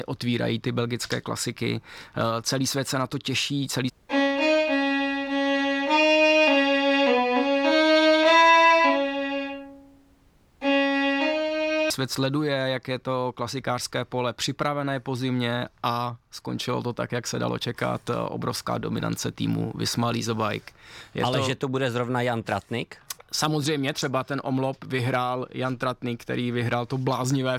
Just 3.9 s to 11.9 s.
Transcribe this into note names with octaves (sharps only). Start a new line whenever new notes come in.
C#4
D#4
C#4
C#4
D#4
C#4
B3
C#4
D#4
E4
C#4
C#4
D#4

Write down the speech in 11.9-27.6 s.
svět sleduje, jak je to klasikářské pole připravené po zimě a skončilo to tak, jak se dalo čekat, obrovská dominance týmu Visma Bike. Je Ale to... že to bude zrovna Jan Tratnik? Samozřejmě třeba ten omlop vyhrál Jan Tratný, který vyhrál to bláznivé